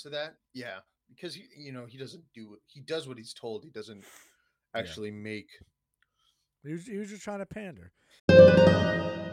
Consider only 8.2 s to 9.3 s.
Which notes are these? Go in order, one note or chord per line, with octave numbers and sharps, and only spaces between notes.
C5
D5
B4
A#5
D#5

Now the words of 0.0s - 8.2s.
to that. Yeah, because he, you know, he doesn't do it. He does what he's told. He doesn't actually make. He was, he was just trying to pander.